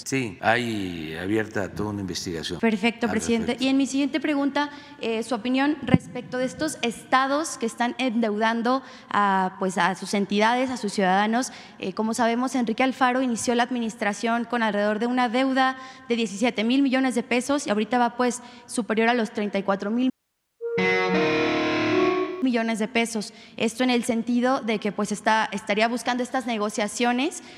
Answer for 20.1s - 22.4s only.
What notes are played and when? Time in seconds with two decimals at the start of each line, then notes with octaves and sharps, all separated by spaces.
20.62 A#4
20.78 F#3
21.14 D#4 F4
21.91 F#4